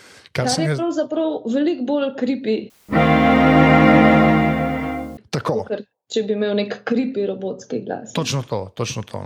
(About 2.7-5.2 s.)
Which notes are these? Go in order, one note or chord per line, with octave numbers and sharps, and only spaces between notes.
D2 D#3 C4 F5